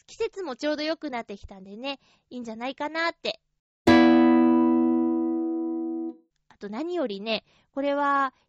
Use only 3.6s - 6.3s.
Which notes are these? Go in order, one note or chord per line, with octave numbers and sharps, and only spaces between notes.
B3 E4 D5 F5